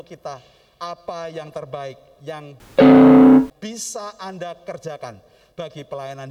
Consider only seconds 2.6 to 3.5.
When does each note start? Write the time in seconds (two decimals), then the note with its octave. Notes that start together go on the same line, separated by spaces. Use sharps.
2.79 D3 C4 A4 C#5